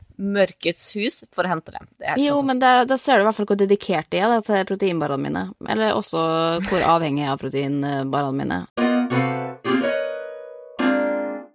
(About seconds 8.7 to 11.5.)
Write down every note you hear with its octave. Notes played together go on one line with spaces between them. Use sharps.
A#3 B3 F4 A#4 D#5
C3 F#4 A4 B4 C5 F5
A#3 C4 F4 G4 G#4
A#4 B4 C#5 D#5
G#3 A#3 C4 D4 F4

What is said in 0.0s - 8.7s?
mørkets hus for å hente dem. Det Jo, men da, ser du i hvert fall hvor dedikert jeg er da, til proteinbarene mine. Eller også hvor avhengig jeg er av proteinbarene mine.